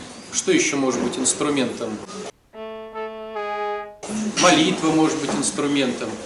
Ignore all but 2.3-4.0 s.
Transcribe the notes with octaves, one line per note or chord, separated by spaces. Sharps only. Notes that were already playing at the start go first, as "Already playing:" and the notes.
A3
A3 A4
G#3 G#4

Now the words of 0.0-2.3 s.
Что еще может быть инструментом?